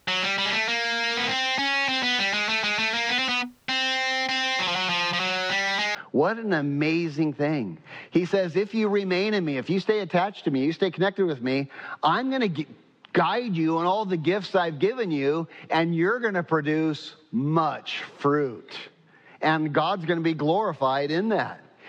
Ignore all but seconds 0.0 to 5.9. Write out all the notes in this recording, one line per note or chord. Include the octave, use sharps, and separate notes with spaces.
F#3
G3
G3
G#3
A3
A#3
B3
C4
C#4
C4
B3
G3
G#3
A3
G#3
A3
A#3
B3
C4
B3
C4
C4
F#3
F3
F#3
F3
F3
F#3
G3
G#3